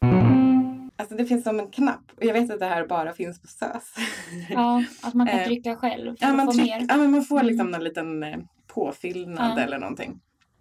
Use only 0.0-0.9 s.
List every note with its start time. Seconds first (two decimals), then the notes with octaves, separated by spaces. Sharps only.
0.03 B2
0.12 F#3
0.20 A#2
0.29 C4